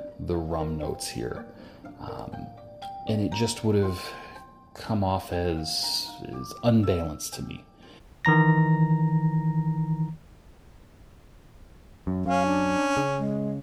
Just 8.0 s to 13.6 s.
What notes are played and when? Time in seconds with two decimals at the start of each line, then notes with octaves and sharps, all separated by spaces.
8.25 D#3 E3 A#5 A#6
12.07 F#2
12.26 F#2 C#4 F5
12.45 D4
12.97 C#3
13.18 G#3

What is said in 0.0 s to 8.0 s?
the rum notes here. Um, and it just would have come off as, as unbalanced to me.